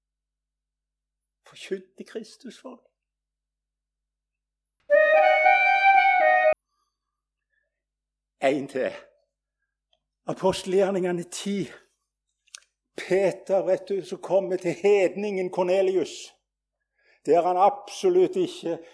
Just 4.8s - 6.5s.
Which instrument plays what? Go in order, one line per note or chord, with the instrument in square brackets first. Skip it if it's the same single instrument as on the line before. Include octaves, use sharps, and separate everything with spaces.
[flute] D5
D#5
G5
F#5
G5
F#5
D#5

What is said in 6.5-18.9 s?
En til. Apostelgjerningene 10 Peter, vet du, som kommer til hedningen Kornelius, der han absolutt ikke